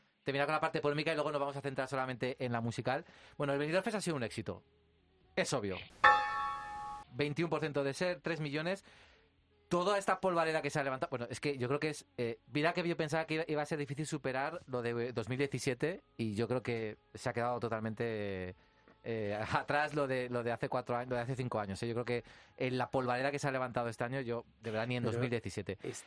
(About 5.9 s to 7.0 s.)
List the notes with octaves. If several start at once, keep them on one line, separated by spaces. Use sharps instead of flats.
G#5 C#6 D#6 E6 A6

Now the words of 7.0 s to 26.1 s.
21% de ser, 3 millones. Toda esta polvareda que se ha levantado. Bueno, es que yo creo que es. Eh, mira que yo pensaba que iba a ser difícil superar lo de 2017 y yo creo que se ha quedado totalmente. Eh, atrás lo de lo de hace cuatro años, lo de hace cinco años. ¿eh? Yo creo que en la polvareda que se ha levantado este año, yo de verdad ni en 2017.